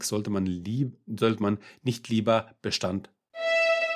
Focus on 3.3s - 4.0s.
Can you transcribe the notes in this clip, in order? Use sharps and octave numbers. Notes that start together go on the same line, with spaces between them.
E5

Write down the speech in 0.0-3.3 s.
Sollte man lieb, sollte man nicht lieber Bestand